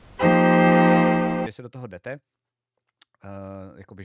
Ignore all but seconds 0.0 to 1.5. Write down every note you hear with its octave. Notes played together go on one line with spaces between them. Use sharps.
F3 A#3 D#4 G4 C5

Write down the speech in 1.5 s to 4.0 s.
jestli do toho jdete, Uh, jakoby,